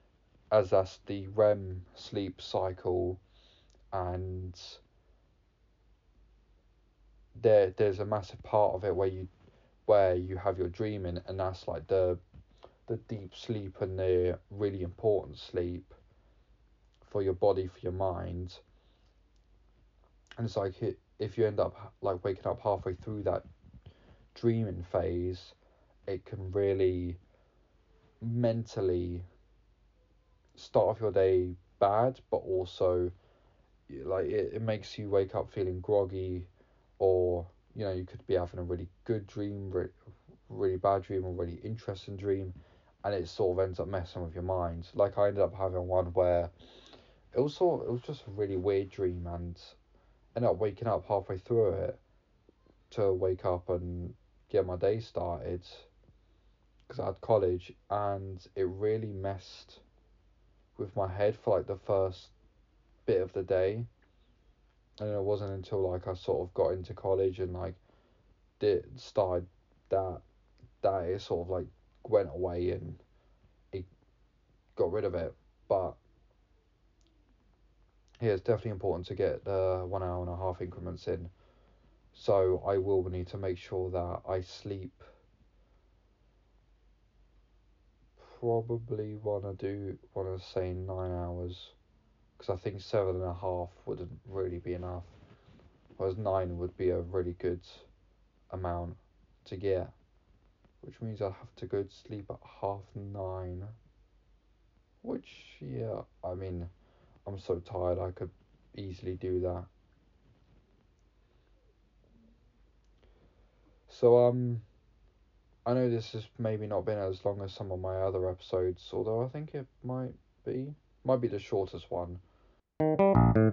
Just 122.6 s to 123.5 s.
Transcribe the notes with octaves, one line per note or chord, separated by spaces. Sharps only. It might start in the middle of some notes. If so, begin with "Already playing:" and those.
D#3
G3
A#1
A2